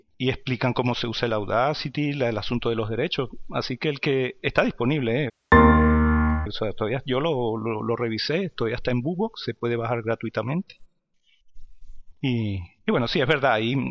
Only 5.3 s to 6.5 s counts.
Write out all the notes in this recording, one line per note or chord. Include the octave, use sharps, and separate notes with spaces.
D#2 A#4 C6 A6